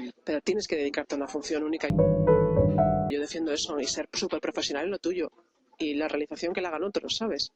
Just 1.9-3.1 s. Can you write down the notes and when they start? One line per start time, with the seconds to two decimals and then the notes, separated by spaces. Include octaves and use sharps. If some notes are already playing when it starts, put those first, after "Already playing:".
Already playing: G#1 G2 E3
1.98 B4 C#5
2.27 A4 B4
2.56 A1 G2 D#3 B4 C#5
2.78 E5 F#5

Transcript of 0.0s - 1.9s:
pero tienes que dedicarte a una función única.